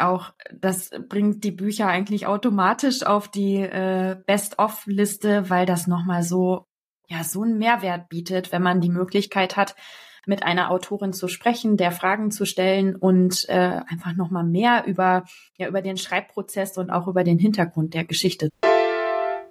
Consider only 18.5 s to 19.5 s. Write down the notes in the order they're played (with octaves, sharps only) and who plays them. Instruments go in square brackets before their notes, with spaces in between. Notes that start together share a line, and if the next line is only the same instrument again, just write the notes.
[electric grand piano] F4 G4 A4 E5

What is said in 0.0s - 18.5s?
auch, das bringt die Bücher eigentlich automatisch auf die äh, Best-of-Liste, weil das nochmal so, ja, so einen Mehrwert bietet, wenn man die Möglichkeit hat, mit einer Autorin zu sprechen, der Fragen zu stellen und äh, einfach nochmal mehr über, ja, über den Schreibprozess und auch über den Hintergrund der Geschichte